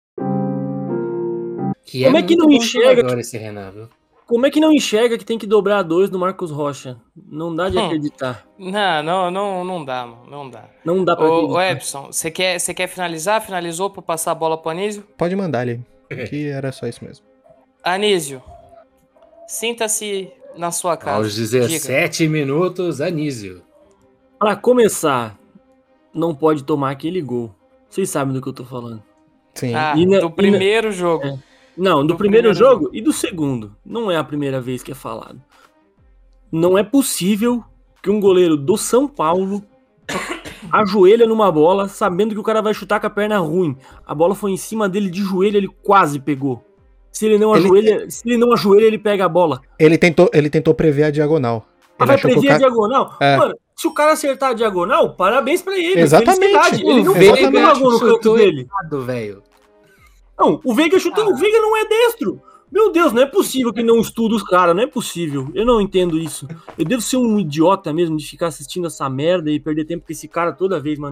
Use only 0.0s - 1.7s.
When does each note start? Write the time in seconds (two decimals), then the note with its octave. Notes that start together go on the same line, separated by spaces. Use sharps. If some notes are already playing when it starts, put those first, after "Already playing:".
0.18 C#3 G3 C4 G4
0.88 F3 A#3 F4
1.58 C#3 G3